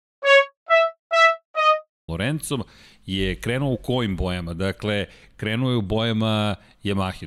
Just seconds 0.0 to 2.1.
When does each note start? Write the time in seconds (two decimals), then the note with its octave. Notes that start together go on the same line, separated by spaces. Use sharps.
0.24 C#5
0.68 E5
1.13 E5
1.57 D#5